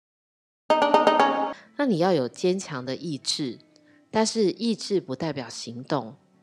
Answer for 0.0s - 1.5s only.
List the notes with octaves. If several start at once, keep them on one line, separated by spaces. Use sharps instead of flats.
D#4
D4
D#4
D#4
C#4